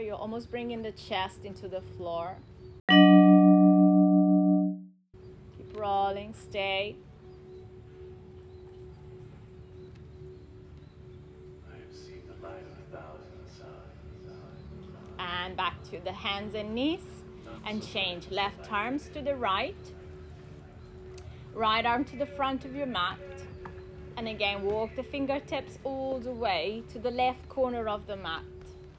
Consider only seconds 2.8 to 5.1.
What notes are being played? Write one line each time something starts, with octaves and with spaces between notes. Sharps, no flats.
F#3 D4 D#5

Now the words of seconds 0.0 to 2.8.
You're almost bringing the chest into the floor.